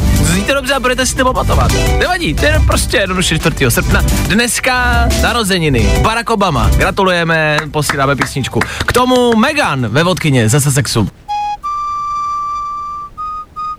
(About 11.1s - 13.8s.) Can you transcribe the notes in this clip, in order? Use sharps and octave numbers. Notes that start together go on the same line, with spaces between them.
G#5
D6
D#6
D#6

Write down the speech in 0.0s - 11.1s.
Zníte dobře a budete si to pamatovat. Nevadí, to je prostě jednoduše 4. srpna. Dneska narozeniny. Barack Obama. Gratulujeme, posíláme písničku. K tomu Megan ve vodkyně zase sexu.